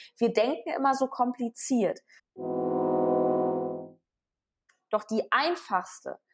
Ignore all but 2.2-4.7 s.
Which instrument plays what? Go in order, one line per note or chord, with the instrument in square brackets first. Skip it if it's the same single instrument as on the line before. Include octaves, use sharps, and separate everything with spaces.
[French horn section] G#2 E3 B3 C4 D#4 F#4